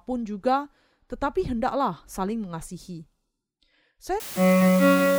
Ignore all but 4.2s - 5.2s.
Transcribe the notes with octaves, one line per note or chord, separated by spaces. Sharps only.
F#3
C#4